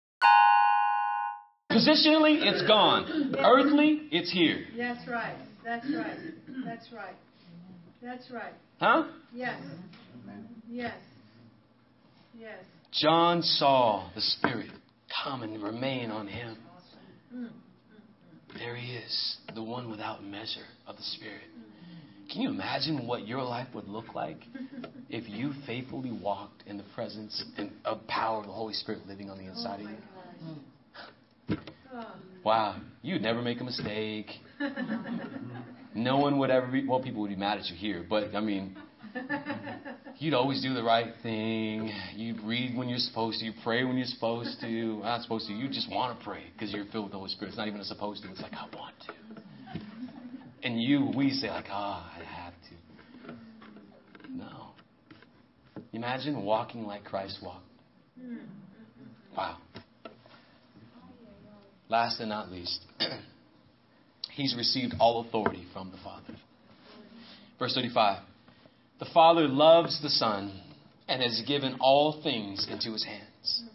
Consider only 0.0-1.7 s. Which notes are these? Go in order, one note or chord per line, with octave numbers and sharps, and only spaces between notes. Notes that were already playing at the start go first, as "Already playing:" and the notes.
G#5 A#5 C6 F#6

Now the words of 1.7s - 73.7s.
Positionally, it's gone. Earthly, it's here. That's right. That's right. That's right. That's right. Huh? Yes. Yes. Yes. John saw the Spirit come and remain on him. There he is, the one without measure of the Spirit. Can you imagine what your life would look like if you faithfully walked in the presence and of power of the Holy Spirit living on the inside oh of you? Oh Oh. Wow, you'd never make a mistake. No one would ever be, well, people would be mad at you here, but I mean, you'd always do the right thing. You'd read when you're supposed to. You pray when you're supposed to. Not supposed to. You just want to pray because you're filled with the Holy Spirit. It's not even a supposed to. It's like, I want to. And you, we say, like, ah, I have to. No. Imagine walking like Christ walked. Wow. Last and not least, he's received all authority from the Father. Verse 35 The Father loves the Son and has given all things into his hands.